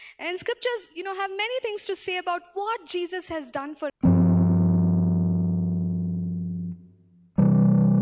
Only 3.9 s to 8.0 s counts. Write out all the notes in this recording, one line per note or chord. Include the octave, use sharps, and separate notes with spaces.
G2 F3 C4
C3 E3 G3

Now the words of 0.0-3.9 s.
And scriptures, you know, have many things to say about what Jesus has done for